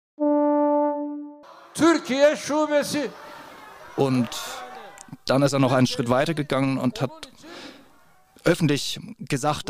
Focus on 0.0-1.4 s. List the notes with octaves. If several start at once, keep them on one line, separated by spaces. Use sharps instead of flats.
D4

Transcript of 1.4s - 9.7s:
Türkiye şubesi. Und dann ist er noch einen Schritt weiter gegangen und hat öffentlich gesagt,